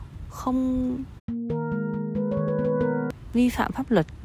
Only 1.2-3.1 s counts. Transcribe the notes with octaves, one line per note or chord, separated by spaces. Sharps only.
A#3
D#3 A#4
G#3
G#3
G#3 B4
C#5
D#3
B4
B3
B4
B3 A#4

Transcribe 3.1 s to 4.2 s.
vi phạm pháp luật,